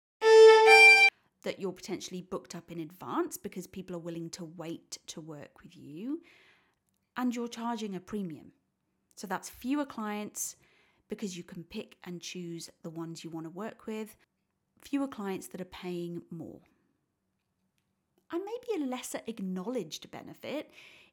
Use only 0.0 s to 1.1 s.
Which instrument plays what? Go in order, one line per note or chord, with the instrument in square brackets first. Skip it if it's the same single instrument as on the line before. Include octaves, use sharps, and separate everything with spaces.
[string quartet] A4
G5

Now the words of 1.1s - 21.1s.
that you're potentially booked up in advance because people are willing to wait to work with you, and you're charging a premium. So, that's fewer clients because you can pick and choose the ones you want to work with, fewer clients that are paying more and maybe a lesser acknowledged benefit